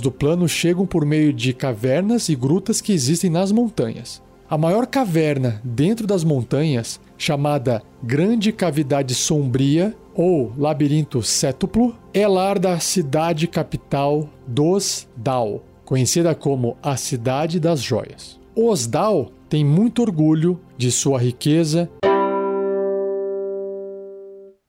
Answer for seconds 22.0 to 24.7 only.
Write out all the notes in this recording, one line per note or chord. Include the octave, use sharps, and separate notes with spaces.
G3 C4 E4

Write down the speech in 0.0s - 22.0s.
do plano chegam por meio de cavernas e grutas que existem nas montanhas. A maior caverna dentro das montanhas, chamada Grande Cavidade Sombria ou Labirinto Sétuplo, é lar da cidade capital dos Dao, conhecida como a Cidade das Joias. Os Dao têm muito orgulho de sua riqueza,